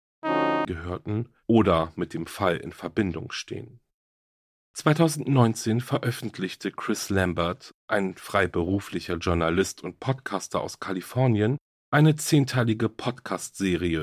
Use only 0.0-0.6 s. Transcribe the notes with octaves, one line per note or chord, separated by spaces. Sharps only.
D3 F3 A3 C#4 D#4 F#4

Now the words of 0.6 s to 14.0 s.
gehörten oder mit dem Fall in Verbindung stehen. 2019 veröffentlichte Chris Lambert, ein freiberuflicher Journalist und Podcaster aus Kalifornien, eine zehnteilige Podcast-Serie